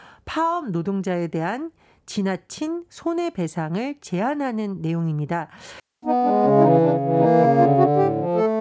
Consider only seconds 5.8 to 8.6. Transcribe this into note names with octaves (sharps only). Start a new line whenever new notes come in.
B3 D#4
G#3 D4
C#3 C#4
E4
E3 D#4
C#3 D4
E3
A#3 D#4
C#3 E4
D3 F4
D3 F#4
A2 G4
F3
A3 A4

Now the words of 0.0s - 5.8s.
파업 노동자에 대한 지나친 손해배상을 제한하는 내용입니다.